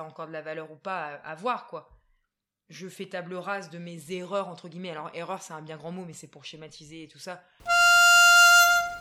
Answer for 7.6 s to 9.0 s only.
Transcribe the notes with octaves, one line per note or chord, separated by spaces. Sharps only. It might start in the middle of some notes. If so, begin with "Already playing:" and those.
F5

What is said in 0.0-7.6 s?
a encore de la valeur ou pas à, à voir, quoi. Je fais table rase de mes erreurs, entre guillemets. Alors, erreur, c'est un bien grand mot, mais c'est pour schématiser et tout ça,